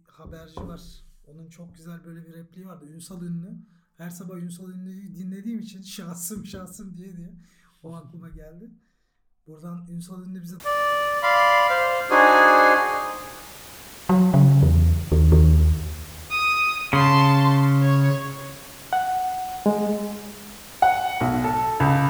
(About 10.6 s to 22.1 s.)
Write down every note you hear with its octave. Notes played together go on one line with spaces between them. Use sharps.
D5
D5 F5 B5 C6
C5 F5
D4 D#4 F#4 G#4 C5 G#5
F#3
C#3
E2
D#2
D#2
D#6
C#3 A5 C6
C#5
F#5
G#3
F#5
B1
A4
C#2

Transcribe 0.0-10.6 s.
haberci var. Onun çok güzel böyle bir repliği vardı. Ünsal Ünlü. Her sabah Ünsal Ünlü'yü dinlediğim için şahsım şahsım diye diye. O aklıma geldi. Buradan Ünsal Ünlü bize